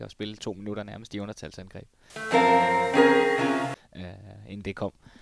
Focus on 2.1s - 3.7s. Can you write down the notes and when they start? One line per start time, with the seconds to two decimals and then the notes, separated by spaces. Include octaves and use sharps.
2.16 A3
2.31 F#2 F3 C4 A#4 F5
2.94 C4 C#4 G#4 A#4
3.38 C3 C#4 F4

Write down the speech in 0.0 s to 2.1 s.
og spille to minutter nærmest i undertalsangreb,